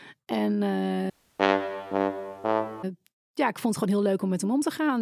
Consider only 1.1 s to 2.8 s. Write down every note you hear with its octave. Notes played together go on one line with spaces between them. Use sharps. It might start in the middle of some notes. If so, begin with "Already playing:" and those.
G2
G2
A2